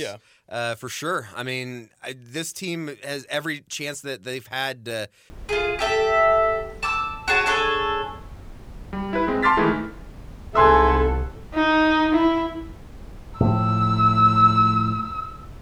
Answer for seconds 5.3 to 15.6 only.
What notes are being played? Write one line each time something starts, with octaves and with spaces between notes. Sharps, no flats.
F4 G#4
G4 A4 E5
A5 D6 E6
F#4 G#4 C#5 A5
D4 G#4 A4 C#5
G3
E4 B4
G#3 C4
A5 C6 D6 F6 A6 B6
D#3 E3 G#3 A3 E4
C2 G#2 A4 B4 E5 G#5 C6 E6
D#4
E4
A2 F3 E6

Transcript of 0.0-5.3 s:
Yeah. uh, for sure. I mean, I, this team has every chance that they've had to